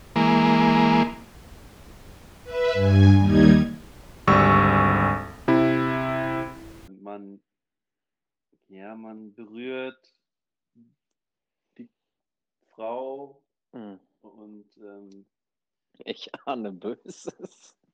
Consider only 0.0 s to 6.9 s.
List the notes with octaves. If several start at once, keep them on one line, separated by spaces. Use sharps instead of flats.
E3 G#3 A#3
B4 E5
G2 G#5
D#2 G3 D#4 G#6
G#1 D2 G3 C#6 E6
C3 E4